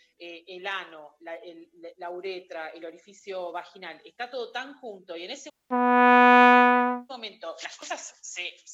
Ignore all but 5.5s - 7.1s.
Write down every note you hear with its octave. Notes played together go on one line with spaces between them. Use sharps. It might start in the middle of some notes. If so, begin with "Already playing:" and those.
B3